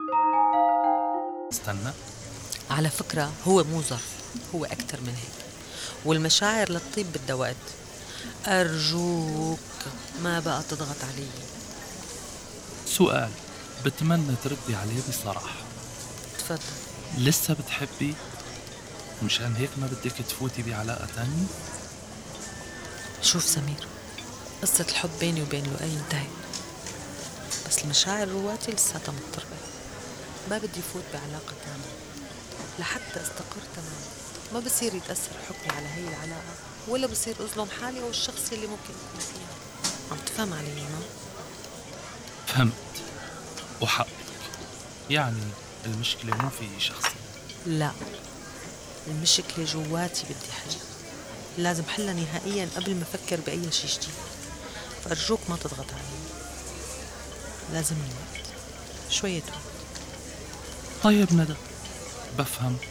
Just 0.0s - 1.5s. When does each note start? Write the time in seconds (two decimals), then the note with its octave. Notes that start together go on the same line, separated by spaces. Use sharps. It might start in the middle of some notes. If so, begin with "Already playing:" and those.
Already playing: D#4 D#6
0.08 C5 A#5
0.23 D#4
0.33 G#5
0.39 C5
0.53 D#4 F5
0.69 C5
0.83 D#4 G5
0.98 C5
1.14 F4
1.29 C5